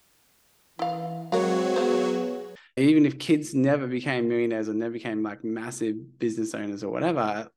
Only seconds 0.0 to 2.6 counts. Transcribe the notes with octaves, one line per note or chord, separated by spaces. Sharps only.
E3 E4 F5
F#3 G#3 C4 F#4 A#4 C#5 F5
B3 G#4 C5 F5